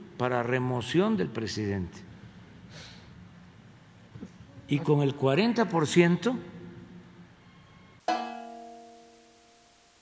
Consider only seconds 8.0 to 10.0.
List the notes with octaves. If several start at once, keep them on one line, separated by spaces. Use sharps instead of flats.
A#3 E4 F#5 G#5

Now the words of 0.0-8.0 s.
para remoción del presidente. Y con el 40%